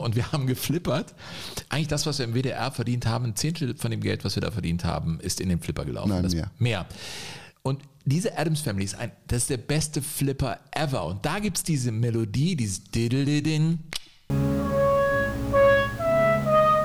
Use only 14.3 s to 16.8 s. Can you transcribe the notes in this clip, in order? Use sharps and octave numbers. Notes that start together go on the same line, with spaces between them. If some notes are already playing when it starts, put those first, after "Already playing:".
Already playing: D#2 C#3 G#3 C#4
C#5
B1 A2 G#3 C#4
C#5
D#2 C#3 G#3 B3 E5
D#5